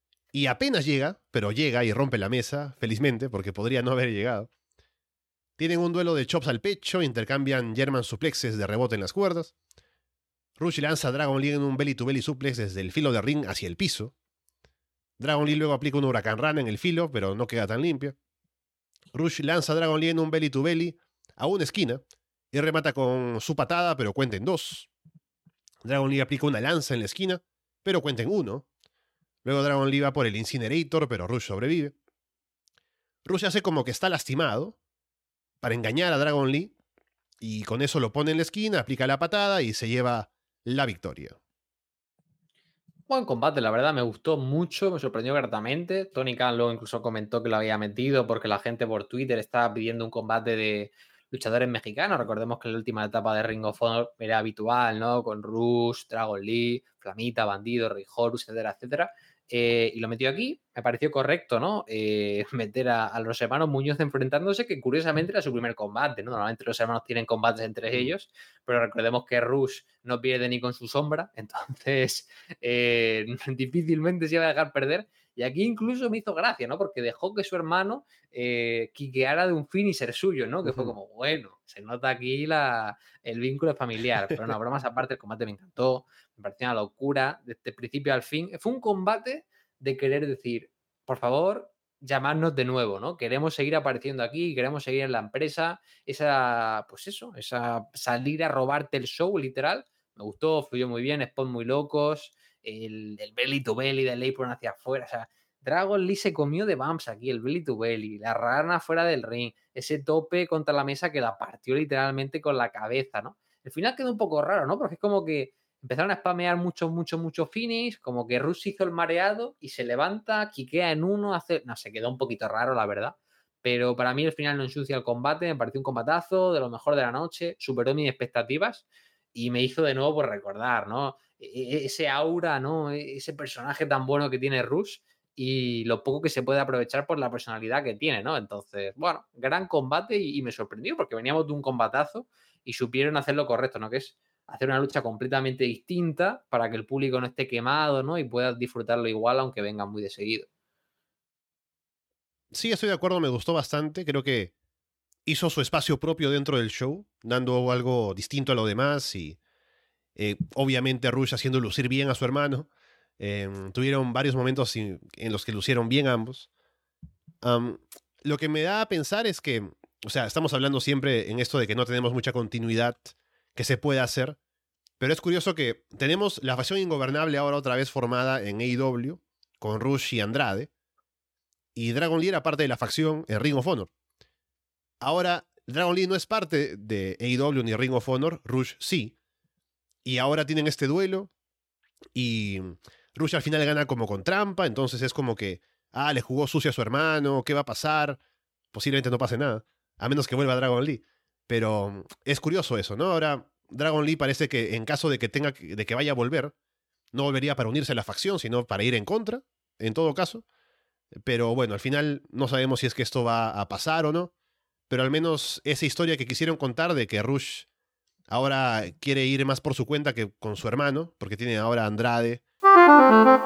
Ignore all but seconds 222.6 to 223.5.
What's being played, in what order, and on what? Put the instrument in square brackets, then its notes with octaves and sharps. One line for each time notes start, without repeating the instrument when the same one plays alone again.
[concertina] G4
F4
D4
C4
A3
C4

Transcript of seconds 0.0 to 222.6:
Y apenas llega, pero llega y rompe la mesa, felizmente, porque podría no haber llegado. Tienen un duelo de chops al pecho, intercambian German suplexes de rebote en las cuerdas. Rush lanza a Dragon Lee en un belly to belly suplex desde el filo de ring hacia el piso. Dragon Lee luego aplica un huracán run en el filo, pero no queda tan limpia. Rush lanza a Dragon Lee en un belly to belly a una esquina y remata con su patada, pero cuenta en dos. Dragon Lee aplica una lanza en la esquina, pero cuenta en uno. Luego Dragon Lee va por el Incinerator, pero Rush sobrevive. Rush hace como que está lastimado para engañar a Dragon Lee y con eso lo pone en la esquina, aplica la patada y se lleva la victoria. Buen combate, la verdad, me gustó mucho, me sorprendió gratamente. Tony Khan luego incluso comentó que lo había metido porque la gente por Twitter estaba pidiendo un combate de luchadores mexicanos. Recordemos que la última etapa de Ring of Honor era habitual, ¿no? Con Rush, Dragon Lee, Flamita, Bandido, Horus, etcétera, etcétera. Eh, y lo metió aquí, me pareció correcto, ¿no? Eh, meter a, los hermanos Muñoz enfrentándose, que curiosamente era su primer combate, ¿no? Normalmente los hermanos tienen combates entre ellos, pero recordemos que Rush no pierde ni con su sombra, entonces eh, difícilmente se iba a dejar perder. Y aquí incluso me hizo gracia, ¿no? Porque dejó que su hermano eh, quiqueara de un finisher suyo, ¿no? Que fue como, bueno, se nota aquí la, el vínculo familiar. Pero no, bromas aparte, el combate me encantó, me pareció una locura, desde principio al fin. Fue un combate de querer decir, por favor, llamarnos de nuevo, ¿no? Queremos seguir apareciendo aquí, queremos seguir en la empresa, esa, pues eso, esa salir a robarte el show, literal. Me gustó, fluyó muy bien, spots muy locos, el, belly to belly de Apron hacia afuera. O sea, Dragon Lee se comió de bumps aquí, el belly to belly, la rana fuera del ring, ese tope contra la mesa que la partió literalmente con la cabeza, ¿no? El final quedó un poco raro, ¿no? Porque es como que empezaron a spamear mucho, mucho, mucho finish, como que Rush hizo el mareado y se levanta, quiquea en uno, hace. No, se quedó un poquito raro, la verdad. Pero para mí el final no ensucia el combate, me pareció un combatazo, de lo mejor de la noche, superó mis expectativas y me hizo de nuevo por recordar, ¿no? E, e, ese aura, ¿no? E, ese personaje tan bueno que tiene Rush y lo poco que se puede aprovechar por la personalidad que tiene, ¿no? Entonces, bueno, gran combate y, me sorprendió porque veníamos de un combatazo y supieron hacer lo correcto, ¿no? Que es hacer una lucha completamente distinta para que el público no esté quemado, ¿no? Y pueda disfrutarlo igual aunque vengan muy de seguido. Sí, estoy de acuerdo, me gustó bastante. Creo que hizo su espacio propio dentro del show, dando algo distinto a lo demás y eh, obviamente Rush haciendo lucir bien a su hermano. Em, tuvieron varios momentos en los que lucieron bien ambos. lo que me da a pensar es que, o sea, estamos hablando siempre en esto de que no tenemos mucha continuidad que se pueda hacer, pero es curioso que tenemos la facción ingobernable ahora otra vez formada en AEW, con Rush y Andrade, y Dragon Lee era parte de la facción en Ring of Honor. Ahora, Dragon Lee no es parte de AEW ni Ring of Honor, Rush sí. Y ahora tienen este duelo. Y Rush al final gana como con trampa. Entonces es como que, ah, le jugó sucio a su hermano. ¿Qué va a pasar? Posiblemente no pase nada. A menos que vuelva Dragon Lee. Pero es curioso eso, ¿no? Ahora Dragon Lee parece que en caso de que tenga de que vaya a volver, no volvería para unirse a la facción, sino para ir en contra, en todo caso. Pero bueno, al final no sabemos si es que esto va a pasar o no pero al menos esa historia que quisieron contar de que Rush ahora quiere ir más por su cuenta que con su hermano, porque tiene ahora Andrade